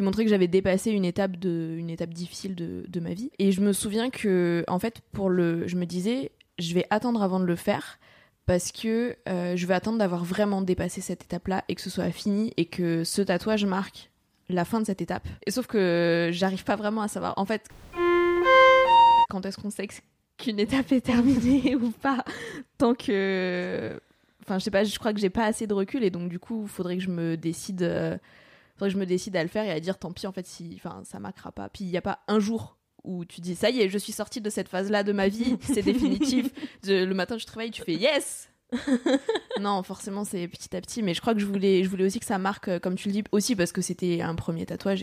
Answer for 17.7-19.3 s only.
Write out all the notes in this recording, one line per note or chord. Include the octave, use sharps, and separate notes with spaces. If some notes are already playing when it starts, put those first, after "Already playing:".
F4
C5
A#5